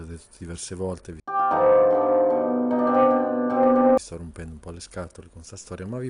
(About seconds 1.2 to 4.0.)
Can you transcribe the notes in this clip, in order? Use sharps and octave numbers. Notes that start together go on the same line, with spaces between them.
G4
F4
G2 D3 F3 D#4
G2 D3 F3
B2
B2 D#4
D4
C4
D4
B2
B2 C4
D4
C4